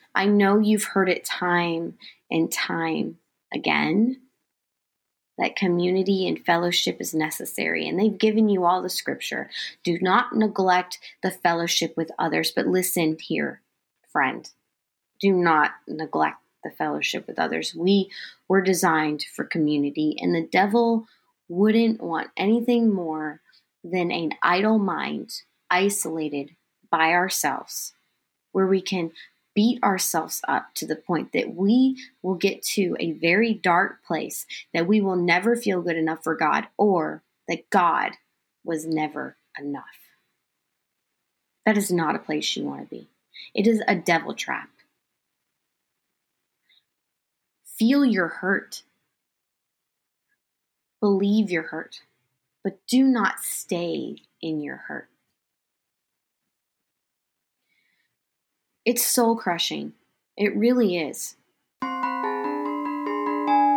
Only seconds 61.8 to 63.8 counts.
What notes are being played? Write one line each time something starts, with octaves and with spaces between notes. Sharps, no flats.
C4 C6
C4 B5
G#4 A5
D4 B5
D4 C6
D4 B5
G#4 C6
D4 B5
D4 G#5